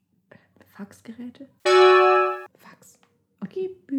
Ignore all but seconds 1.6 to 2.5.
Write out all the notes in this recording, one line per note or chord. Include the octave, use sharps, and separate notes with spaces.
F#4 D5 G#5 E6